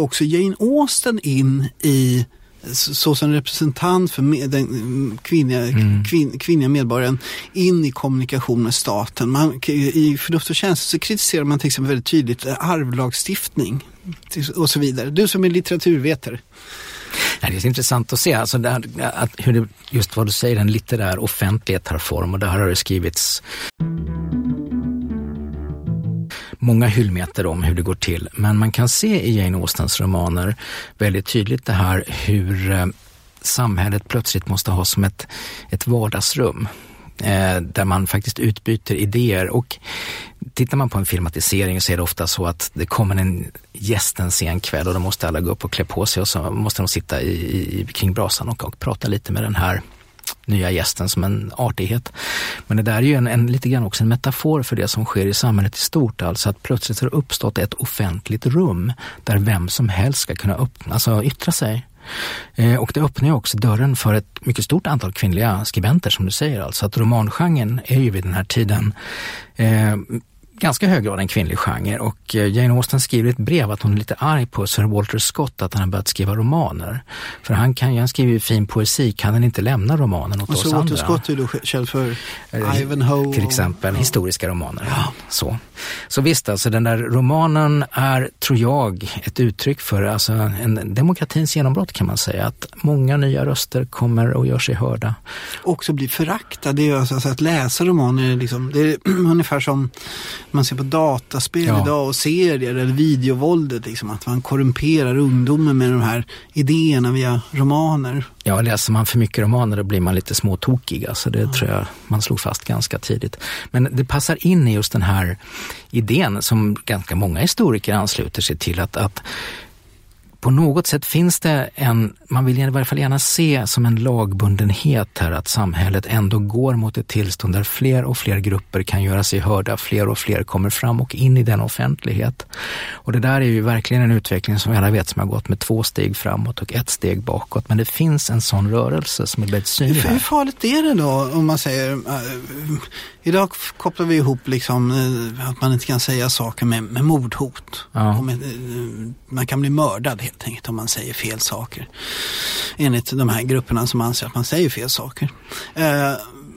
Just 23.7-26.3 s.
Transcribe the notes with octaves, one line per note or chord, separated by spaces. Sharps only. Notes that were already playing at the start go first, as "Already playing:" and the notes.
D3 E3
D2
E3
D2
D3 B3
B3
D3
D4
D2 B3
D3 B3
D2
A3
D2
D2
D2
D3
A2 E3
A2 E3